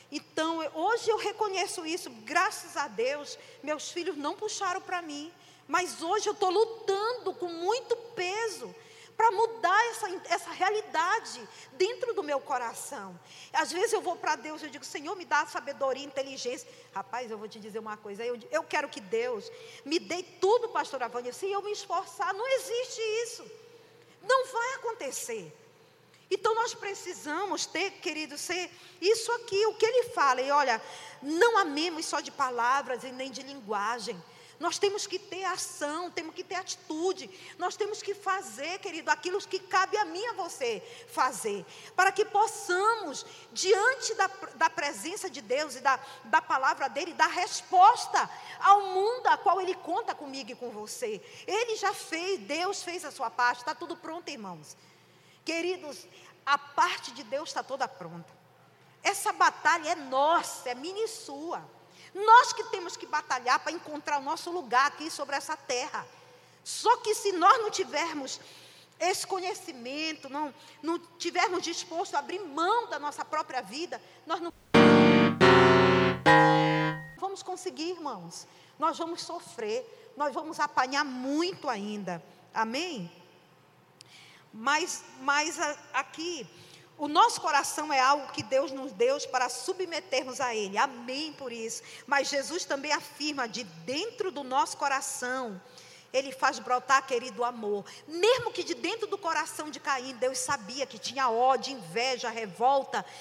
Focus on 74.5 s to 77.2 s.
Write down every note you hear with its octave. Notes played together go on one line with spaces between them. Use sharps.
A2 D#3 F#3 A#3 D4
F#2 C3 F#3
D#3 C5 G#5 B5 A#6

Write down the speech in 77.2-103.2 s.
vamos conseguir, irmãos. Nós vamos sofrer, nós vamos apanhar muito ainda. Amém? Mas, mas aqui o nosso coração é algo que Deus nos deu para submetermos a Ele. Amém por isso. Mas Jesus também afirma de dentro do nosso coração, Ele faz brotar, querido, amor. Mesmo que de dentro do coração de Caim, Deus sabia que tinha ódio, inveja, revolta.